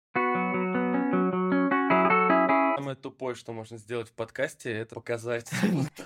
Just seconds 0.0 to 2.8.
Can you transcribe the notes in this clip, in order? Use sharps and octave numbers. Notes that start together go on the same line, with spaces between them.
B3 F#4
F#3
F#3
B3
C#4
F#3
F#3
C#4
C#4 F#4
F#3 E4 G#4
G#4
F#3 F#4 A4
C#4 E4 G#4
C#4 E4 G#4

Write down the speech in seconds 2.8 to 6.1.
Самое тупое, что можно сделать в подкасте, это показать